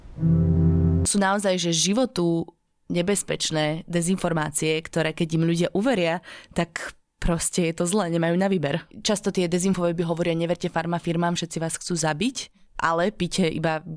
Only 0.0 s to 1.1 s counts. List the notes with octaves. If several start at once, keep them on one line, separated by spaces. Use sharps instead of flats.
F2 C3 E3
E3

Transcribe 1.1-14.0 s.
sú naozaj, že životu nebezpečné dezinformácie, ktoré keď im ľudia uveria, tak proste je to zlé, nemajú na výber. Často tie by hovoria, neverte farmafirmám, všetci vás chcú zabiť, ale píte iba